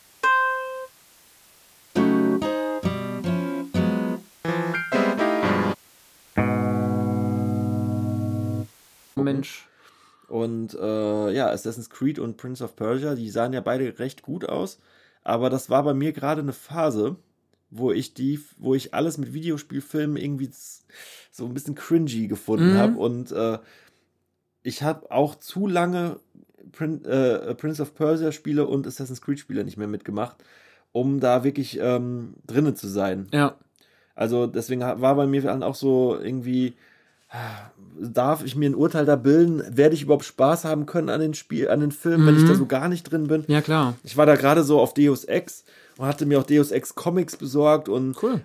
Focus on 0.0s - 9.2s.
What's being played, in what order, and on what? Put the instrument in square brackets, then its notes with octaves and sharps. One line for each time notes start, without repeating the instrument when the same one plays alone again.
[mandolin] C5
[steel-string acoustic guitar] C#3 F#3 A3 D#4 F#4 G4
D#4 G#4 C5
B2 G3
F3 C#4 E4
F3 F#3 G#3 B3
[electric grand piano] E3 F3
F6 G6 C7 D7
G3 G#3 B3 C4 C5 E5
A3 D#4 E4 G4 D#5 F5
G2 B2 F3 G3 G#3
[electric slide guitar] G#2 B2